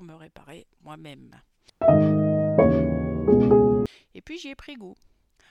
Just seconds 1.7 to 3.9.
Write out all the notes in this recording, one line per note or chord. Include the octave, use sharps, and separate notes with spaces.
E5
G#2 D#3 D#5
D#2 C#3 E3 C#5
C#2 B2 G#4
G#4